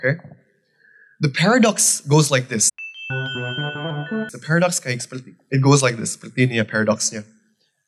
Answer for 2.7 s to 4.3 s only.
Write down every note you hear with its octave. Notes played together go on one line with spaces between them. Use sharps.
E7
G7
C3 F#6
G7
B2
F#6
D3 F#6
D3 E7
E3
D3 G7
A3 A6